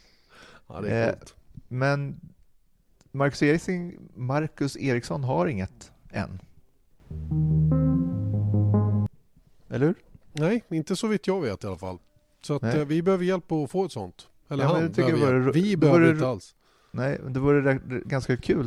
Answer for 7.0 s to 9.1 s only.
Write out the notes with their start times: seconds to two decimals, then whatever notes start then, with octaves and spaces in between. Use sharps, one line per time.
7.11 D#2
7.31 D#3
7.51 D#2
7.72 C4
7.92 F3
8.12 G#2
8.34 G#2
8.54 G#2
8.74 G#3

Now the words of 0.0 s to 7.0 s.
ja, det är eh, men Marcus Eriksson, Marcus Eriksson har inget än.